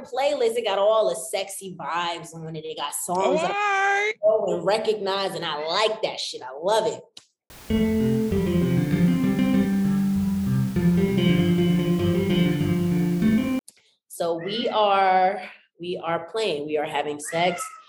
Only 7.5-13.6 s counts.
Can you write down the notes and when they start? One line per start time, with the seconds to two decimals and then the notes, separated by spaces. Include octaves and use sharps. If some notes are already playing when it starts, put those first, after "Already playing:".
7.70 F2 A3
8.00 C3
8.31 F2 G3
8.47 F3
8.62 C3 F3
8.77 D3
8.92 G2 F3
9.08 C4
9.23 D3 G3
9.39 C4
9.54 G2 G3
9.85 D3
10.16 F2
10.46 C3
10.76 F2 F3
10.97 G3
11.07 C3
11.18 F3
11.29 D3
11.38 G2 F3
11.58 F3
11.69 D3
11.79 F3
11.99 G2 F3
12.15 G3
12.30 D3 F3
12.46 D3
12.60 G2 F3
12.91 D3
13.22 G2 A3
13.38 C4